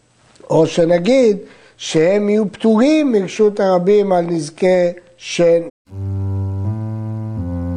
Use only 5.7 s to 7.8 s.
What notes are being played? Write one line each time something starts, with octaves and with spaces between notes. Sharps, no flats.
G2
A2
F2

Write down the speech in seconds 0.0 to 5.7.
או שנגיד שהם יהיו פטורים מרשות הרבים על נזקי שן